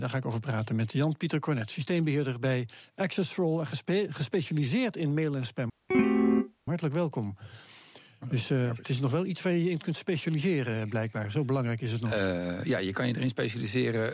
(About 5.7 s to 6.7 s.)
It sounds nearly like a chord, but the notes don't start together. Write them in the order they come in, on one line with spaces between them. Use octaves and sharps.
F#4 C4 A3 G4